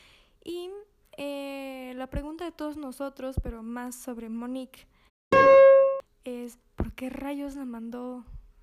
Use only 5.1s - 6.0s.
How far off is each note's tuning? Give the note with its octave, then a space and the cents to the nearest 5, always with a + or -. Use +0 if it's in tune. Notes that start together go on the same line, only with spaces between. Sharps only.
C#5 -40